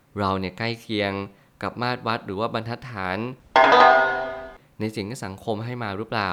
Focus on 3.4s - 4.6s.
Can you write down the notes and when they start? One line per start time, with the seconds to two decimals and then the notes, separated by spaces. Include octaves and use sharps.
3.56 C3
3.64 C#3
3.72 B3
3.80 C3